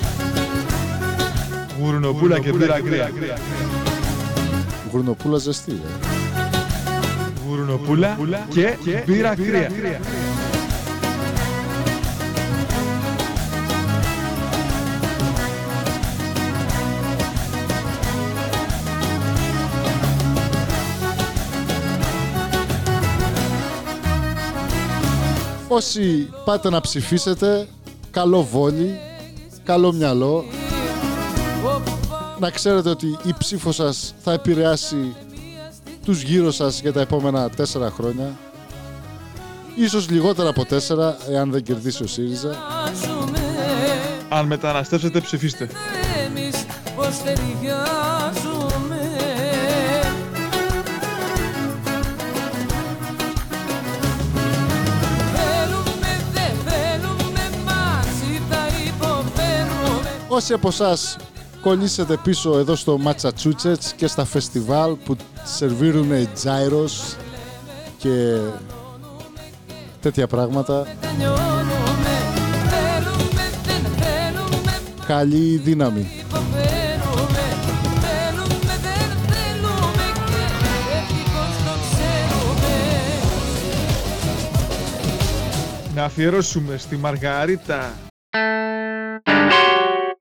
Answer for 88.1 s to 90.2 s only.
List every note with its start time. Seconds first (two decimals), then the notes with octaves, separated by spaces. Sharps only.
88.34 A3
89.27 G2 D3 G3 G#3 D4 D#4
89.50 F#4 G4 C#5 F#5 C6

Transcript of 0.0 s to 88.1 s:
Γουρνοπούλα και μπύρα κρύα. Γουρνοπούλα ζεστή, ρε. Γουρνοπούλα και μπύρα κρύα. Όσοι πάτε να ψηφίσετε, καλό βόλι, καλό μυαλό. Να ξέρετε ότι η ψήφο σας θα επηρεάσει τους γύρω σας για τα επόμενα τέσσερα χρόνια. Ίσως λιγότερα από τέσσερα, εάν δεν κερδίσει ο ΣΥΡΙΖΑ. Αν μεταναστεύσετε ψηφίστε. Εμείς πως ταιριάζουμε Θέλουμε, δεν θέλουμε μαζί τα υποφέρουμε Όσοι από εσάς κολλήσετε πίσω εδώ στο Ματσατσούτσετς και στα φεστιβάλ που σερβίρουν τζάιρος και τέτοια πράγματα, Τελειώνουμε Θέλουμε, δεν θέλουμε καλή δύναμη. υποφέρουμε Θέλουμε, δεν θέλουμε και ευτυχώς το ξέρουμε Να αφιερώσουμε στη Μαργαρίτα,